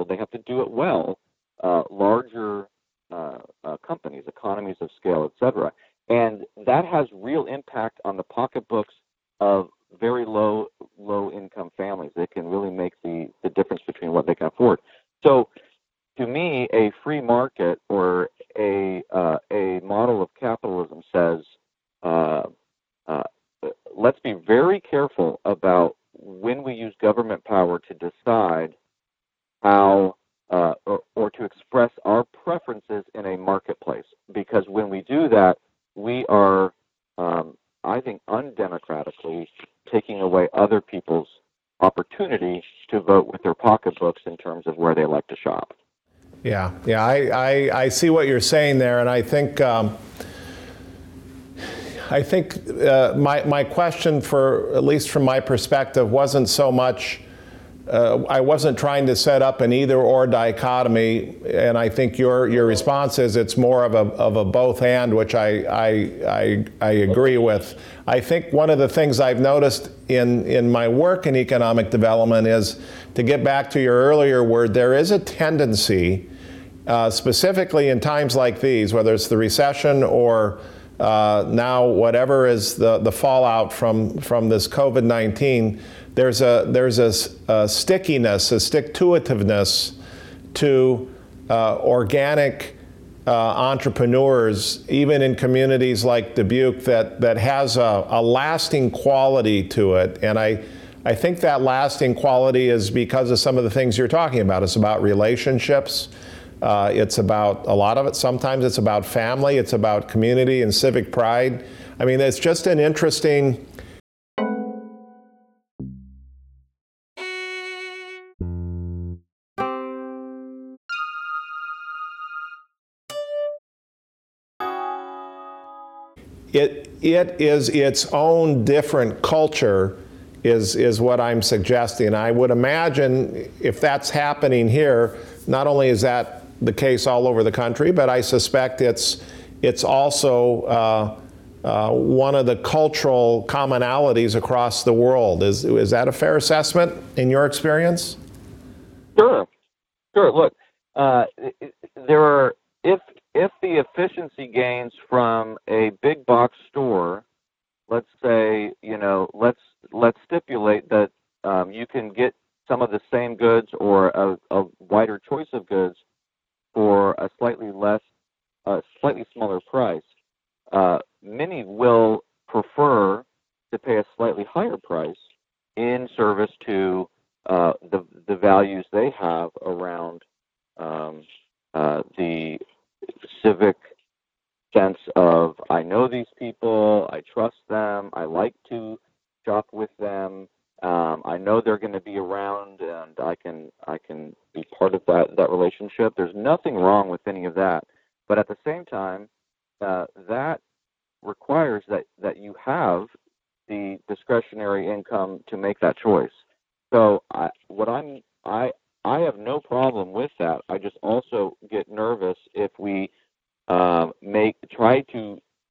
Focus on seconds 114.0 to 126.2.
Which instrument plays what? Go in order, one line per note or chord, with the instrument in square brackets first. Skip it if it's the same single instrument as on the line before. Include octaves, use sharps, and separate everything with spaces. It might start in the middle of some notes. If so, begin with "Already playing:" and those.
[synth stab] G#3 A3 C4 B4 F#5
C2
[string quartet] F#4
[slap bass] F2
[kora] C4 G4
[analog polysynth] D#6 F6
[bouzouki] D5
[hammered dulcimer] C#4 E4 G5 [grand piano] F#4 [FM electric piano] G#5 [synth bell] D#6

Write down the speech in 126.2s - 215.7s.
It it is its own different culture. Is is what I'm suggesting. I would imagine if that's happening here, not only is that the case all over the country, but I suspect it's it's also. Uh, uh, one of the cultural commonalities across the world. Is, is that a fair assessment in your experience? Sure, sure. Look, uh, there are if if the efficiency gains from a big box store, let's say you know let's let's stipulate that um, you can get some of the same goods or a, a wider choice of goods for a slightly less, a slightly smaller price. Uh, many will prefer to pay a slightly higher price in service to uh, the the values they have around um, uh, the civic sense of I know these people, I trust them, I like to shop with them. Um, I know they're going to be around, and I can I can be part of that that relationship. There's nothing wrong with any of that, but at the same time, uh, that requires that that you have the discretionary income to make that choice. So I, what I'm I I have no problem with that. I just also get nervous if we uh, make try to